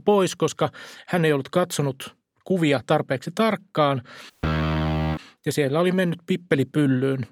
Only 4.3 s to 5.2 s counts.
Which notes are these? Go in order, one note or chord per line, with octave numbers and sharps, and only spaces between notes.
D#2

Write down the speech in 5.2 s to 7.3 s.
Ja siellä oli mennyt pippelipyllyyn.